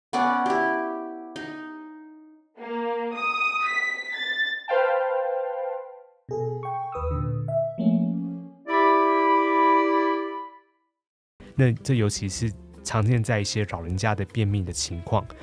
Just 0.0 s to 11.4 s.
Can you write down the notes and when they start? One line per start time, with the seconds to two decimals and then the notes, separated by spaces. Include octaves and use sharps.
0.13 B3 C#4 D5 F#5
0.46 E4 G4
1.36 D#4
2.58 A#3
3.16 D#6
3.66 B6
4.14 A6
4.68 B4 C5 F5 G5 A5
6.29 B2 G#4 A4
6.63 G5 C#6
6.92 D#2 B4 D#6 E6
7.11 A#2 D3
7.48 E5
7.78 F3 A3 A#3 C#4
8.68 E4 G4 D5 B5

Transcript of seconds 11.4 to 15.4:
那这尤其是。常见在一些老人家的便秘的情况，